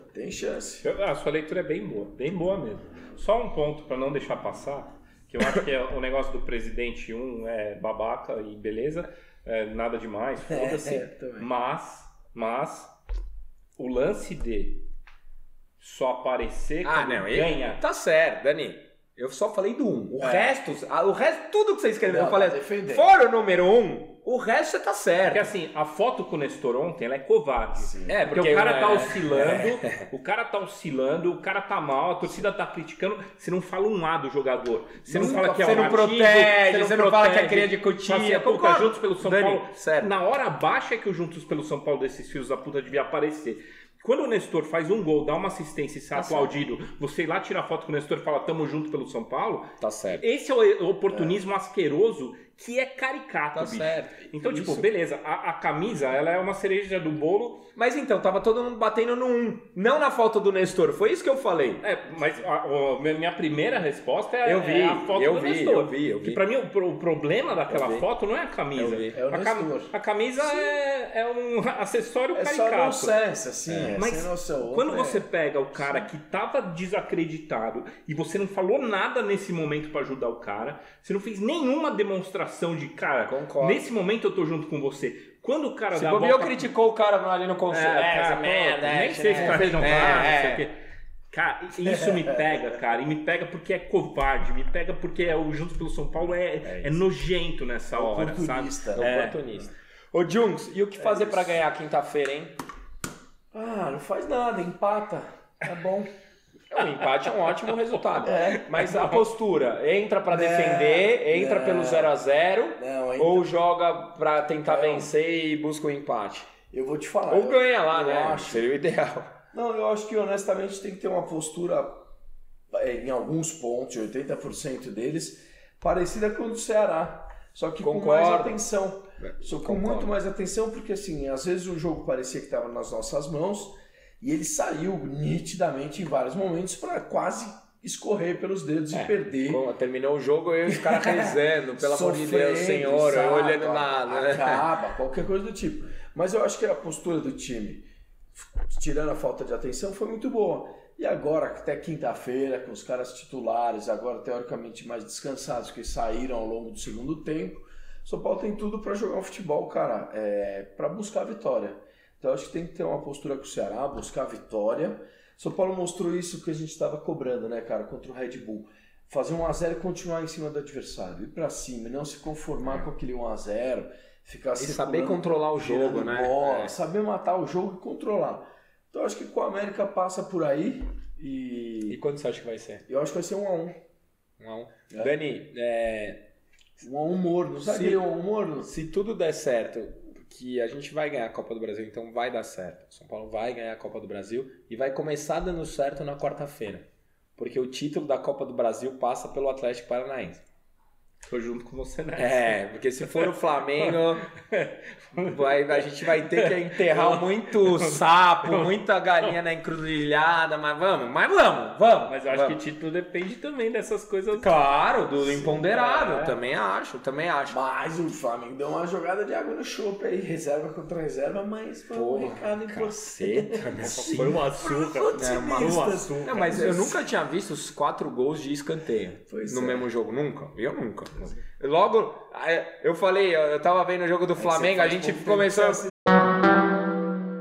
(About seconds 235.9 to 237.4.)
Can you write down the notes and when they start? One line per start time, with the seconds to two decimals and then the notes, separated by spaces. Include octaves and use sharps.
236.06 F#3 B4
236.24 F#3
236.43 G3 E4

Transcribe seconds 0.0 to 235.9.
Tem chance. Eu- A sua leitura é bem boa, bem boa mesmo. Só um ponto para não deixar passar, que eu acho que é o negócio do presidente um é babaca e beleza, é, nada demais, foda-se. É, também. mas, mas o lance de só aparecer Ah, quando não, ele ganha. tá certo, Dani. Eu só falei do um. O É. resto, o resto, tudo que você escreveu, Não, eu falei. tá. Fora o número um, o resto você tá certo. Porque assim, a foto com o Nestor ontem, ela é covarde. É, porque, porque o cara é- tá oscilando, o cara tá oscilando, o cara tá mal, a torcida tá criticando, você não fala um A do jogador. Você não Nunca fala que é você um não ativo, protege, você não fala que é cria de cutia. assim, puta, Concordo. Juntos pelo São Dani, Paulo. certo. Na hora baixa é que o Juntos pelo São Paulo desses filhos da puta devia aparecer. Quando o Nestor faz um gol, dá uma assistência e sai Tá aplaudido, você ir lá tirar foto com o Nestor e fala tamo junto pelo São Paulo, Tá certo. esse é o oportunismo asqueroso que é caricato, Tá bicho. certo. Então, tipo, Isso. beleza, a, a camisa, ela é uma cereja do bolo, Mas então, tava todo mundo batendo no um. Não na falta do Nestor. Foi isso que eu falei. É, mas a, a- minha primeira resposta é, Eu vi, é a foto eu do vi, Nestor. eu vi, eu vi. Que pra mim o, o problema daquela foto não é a camisa. Eu vi. É o a, cam- Nestor. a camisa é, é um acessório É só caricato. nonsense, assim, é, Mas sem noção. quando você é- pega o cara que tava desacreditado e você não falou nada nesse momento pra ajudar o cara, você não fez nenhuma demonstração de cara, Concordo. nesse momento eu tô junto com você. Quando o cara Se dá a bobeou, volta- criticou o cara ali no É, conselho. cara, pô, nem sei se tá fez não é, vai, não sei é. o quê. Cara, isso me pega, cara, e me pega porque é covarde, me pega porque é o Juntos pelo São Paulo é, é, nojento nessa hora, sabe? É. Oportunista. Ô, Junks, e o que fazer pra ganhar quinta-feira, hein? Ah, não faz nada, empata. Tá bom. O empate é um ótimo resultado. É. Mas a postura, entra pra defender, entra não. pelo 0 a 0 Não, ainda- ou joga pra tentar Não. vencer e busca o empate? Eu vou te falar. Ou ganha lá, eu né? acho. Seria o ideal. Não, eu acho que honestamente tem que ter uma postura, é, em alguns pontos, 80% deles, parecida com a do Ceará. Só que com Concordo. mais atenção. Só com Concordo. muito mais atenção, porque assim, às vezes o jogo parecia que estava nas nossas mãos e ele saiu nitidamente em vários momentos para quase escorrer pelos dedos É, e perder. Como terminou o jogo e os caras rezando, pelo amor de Deus, senhor, sabe? olhando nada. né? Acaba, qualquer coisa do tipo. Mas eu acho que a postura do time, tirando a falta de atenção, foi muito boa. E agora, até quinta-feira, com os caras titulares, agora teoricamente mais descansados, que saíram ao longo do segundo tempo, São Paulo tem tudo para jogar um futebol, cara, é, para buscar a vitória. Então acho que tem que ter uma postura com o Ceará, buscar a vitória. São Paulo mostrou isso que a gente estava cobrando, né, cara, contra o Red Bull. Fazer um a 0 e continuar em cima do adversário, ir para cima, e não se conformar com aquele 1 a 0 ficar E saber controlar o jogo, né? bola, É. saber matar o jogo e controlar. Então acho que com a América passa por aí E e quando você acha que vai ser? eu acho que vai ser um a um. Um a um. É. Dani, é, Um a um morno, sabe Sim. aquele um a um morno? se tudo der certo, que a gente vai ganhar a Copa do Brasil, então vai dar certo. São Paulo vai ganhar a Copa do Brasil e vai começar dando certo na quarta-feira. Porque o título da Copa do Brasil passa pelo Atlético Paranaense. Tô junto com você nessa. É, porque se for o Flamengo, vai, a gente vai ter que enterrar muito sapo, muita galinha na encruzilhada, mas vamos, mas vamos, vamos. Mas eu acho vamos. que título depende também dessas coisas. Claro, do imponderável, é. também acho, também acho. Mas o Flamengo deu uma jogada de água no chope aí, reserva contra reserva, mas foi um Porra, recado importante. Caceta, né? Foi um açúcar. É, uma- um açúcar. Não, mas eu nunca tinha visto os quatro gols de escanteio Pois no é. mesmo jogo. Nunca. Eu nunca. Logo, eu falei, eu tava vendo o jogo do Flamengo, a gente tempo começou.